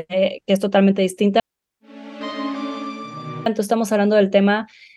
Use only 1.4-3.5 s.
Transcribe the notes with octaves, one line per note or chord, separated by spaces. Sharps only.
A3 C#4 D4
D#5 C6
D6
B2 D3 D#3